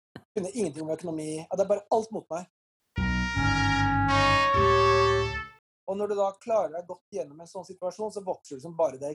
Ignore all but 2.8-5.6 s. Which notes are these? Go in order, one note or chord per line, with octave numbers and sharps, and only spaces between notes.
B1 A#4
G1 G#2 D#3 C#4
D#4 C#5
C#2 A2 G4 A4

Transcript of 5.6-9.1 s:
Og når du da klarer deg godt gjennom en sånn situasjon, så vokser du som bare det.